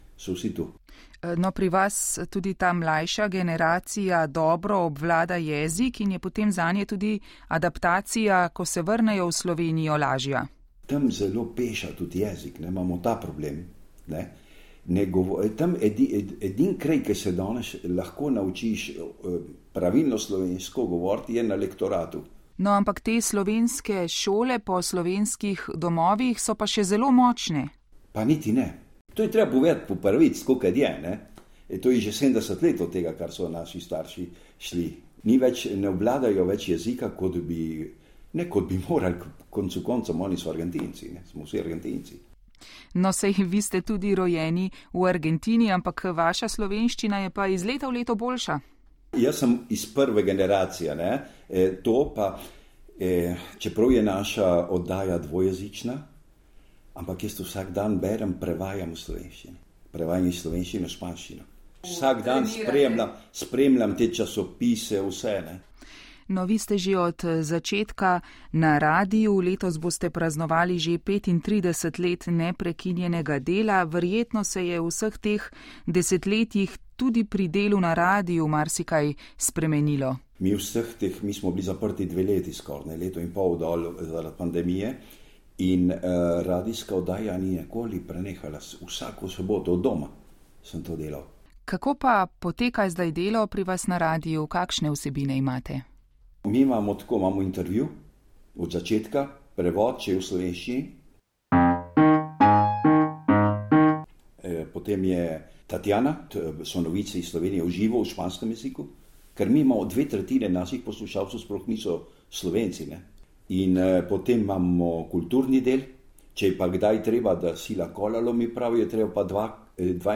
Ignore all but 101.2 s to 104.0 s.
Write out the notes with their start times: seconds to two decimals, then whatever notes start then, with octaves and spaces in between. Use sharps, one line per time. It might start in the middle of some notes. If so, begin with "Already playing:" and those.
101.52 F2
101.97 D#3
102.40 G#2 G#5
102.84 D#3
103.28 G#2
103.72 D#3